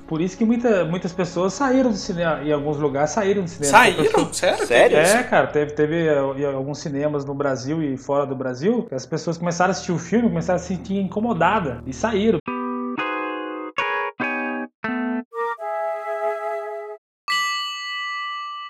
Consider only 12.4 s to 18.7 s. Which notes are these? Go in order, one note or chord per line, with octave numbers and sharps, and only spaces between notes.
B3 G4
D#4 F#4 G#4 B4 C5
G#4 A#4 B4 C#5
B3 D#4 G4 C5 C#5 G#5
A3 B3
A#4 D6
G#4 E5
D6 B6 F#7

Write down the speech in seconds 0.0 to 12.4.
Por isso que muita, muitas pessoas saíram do cinema. Em alguns lugares saíram do cinema. Saíram? Sério? Sério? É, cara, teve, teve eh, alguns cinemas no Brasil e fora do Brasil que as pessoas começaram a assistir o filme, começaram a se sentir incomodadas e saíram.